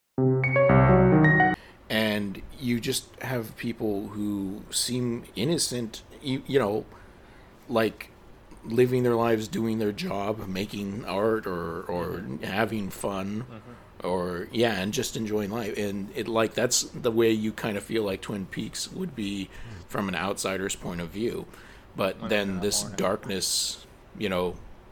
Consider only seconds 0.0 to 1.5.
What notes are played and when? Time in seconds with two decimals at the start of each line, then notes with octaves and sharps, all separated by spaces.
0.18 C3
0.44 C#7
0.56 C#5
0.69 C2
0.89 F#3
1.12 D#3
1.24 A#6
1.40 F#5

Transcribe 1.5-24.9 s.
and you just have people who seem innocent, you, you know, like living their lives doing their job making art or or having fun or yeah and just enjoying life. And it like that's the way you kind of feel like twin peaks would be from an outsider's point of view. But then this morning. darkness you know